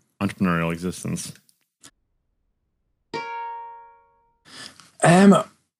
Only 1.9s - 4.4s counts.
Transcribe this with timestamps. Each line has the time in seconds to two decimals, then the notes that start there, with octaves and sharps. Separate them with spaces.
3.14 A#4 C#5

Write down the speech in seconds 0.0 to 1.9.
entrepreneurial existence?